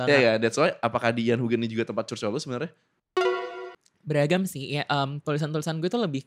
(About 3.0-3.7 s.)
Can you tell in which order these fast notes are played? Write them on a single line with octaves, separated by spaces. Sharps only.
F#4 F5 B4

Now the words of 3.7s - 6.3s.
beragam sih ya em, tulisan-tulisan gue tuh lebih